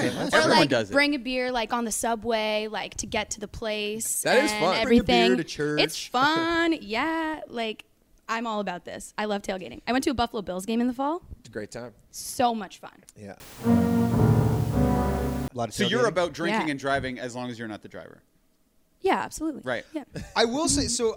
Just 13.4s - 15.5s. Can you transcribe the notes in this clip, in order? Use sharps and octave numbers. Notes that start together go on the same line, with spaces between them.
A#1 F#2 A#2 A#3
G#1 D2 A#2
C#2 C#3 G3 B3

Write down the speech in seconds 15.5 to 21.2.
A lot of So you're about drinking Yeah. and driving as long as you're not the driver. Yeah, absolutely. Right. Yeah. I will say so.